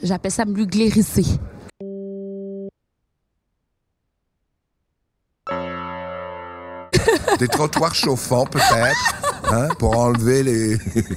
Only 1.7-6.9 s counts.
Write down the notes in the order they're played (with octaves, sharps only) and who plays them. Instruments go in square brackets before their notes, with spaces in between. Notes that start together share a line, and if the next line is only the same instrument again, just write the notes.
[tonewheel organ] G3
[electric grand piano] F2 C#5 E6